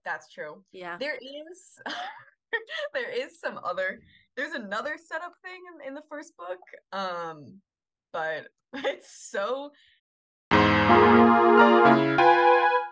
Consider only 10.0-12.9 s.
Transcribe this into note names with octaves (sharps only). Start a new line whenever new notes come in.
E2 G#2 C5
A#3 F4 G#4
D5 A#5 F6
C#3 E4
F4 B4 G5 G#5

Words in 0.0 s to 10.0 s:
That's true. Yeah. There is there is some other there's another setup thing in, in the first book. Um, but it's so